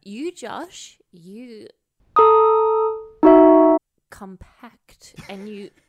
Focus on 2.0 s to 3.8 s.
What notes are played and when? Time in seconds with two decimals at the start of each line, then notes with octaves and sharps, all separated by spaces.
2.16 A4 A#5 D#6
3.23 D#4 F#4 E5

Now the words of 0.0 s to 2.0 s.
you, Josh, you